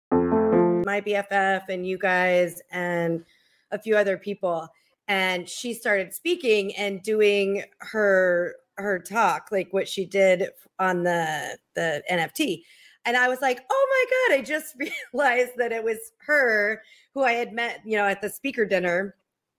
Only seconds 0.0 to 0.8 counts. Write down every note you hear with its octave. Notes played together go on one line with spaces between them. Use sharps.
F2
A3
F3